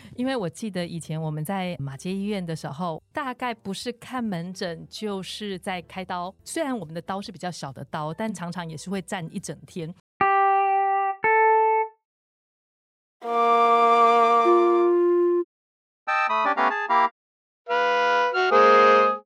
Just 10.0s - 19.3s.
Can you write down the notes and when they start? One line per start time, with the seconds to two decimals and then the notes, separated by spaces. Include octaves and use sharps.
10.21 G4
11.24 A4
13.27 A#3 D6
14.45 F4
16.08 D#5 G5 A5 E6
16.29 A3 B5 D#6
16.45 C#4 D4 G4 D5
16.57 A3 B3 C#4 G4 F5 A#5
16.70 G#4 A5
16.89 A#3 E4 G4 F5 A#5
17.69 B4 F5
18.34 F#4 F6
18.51 G#3 A#3 G#4 C5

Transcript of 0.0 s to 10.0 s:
因为我记得以前我们在马街医院的时候，大概不是看门诊就是在开刀。虽然我们的刀是比较小的刀，但常常也是会站一整天。